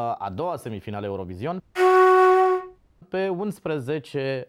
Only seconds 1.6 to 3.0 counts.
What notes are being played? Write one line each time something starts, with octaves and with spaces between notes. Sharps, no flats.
F#4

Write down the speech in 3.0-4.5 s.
pe 11